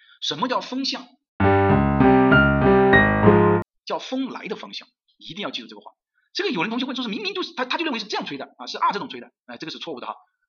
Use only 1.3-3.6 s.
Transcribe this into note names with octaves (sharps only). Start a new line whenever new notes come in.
G2 G3
C#2
C3 G3
C#2 F6
C3 G3
G#1 A#6
G#2 F3 G#3